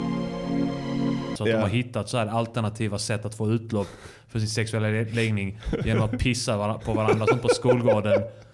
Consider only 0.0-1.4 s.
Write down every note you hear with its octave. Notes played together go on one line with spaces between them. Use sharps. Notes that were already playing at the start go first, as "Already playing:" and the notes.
Already playing: C#3 F3 A#3 C#4 C6
B5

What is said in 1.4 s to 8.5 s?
Så att Ja. de har hittat så här alternativa sätt att få utlopp för sin sexuella läggning. Genom att pissa på varandra som på skolgården.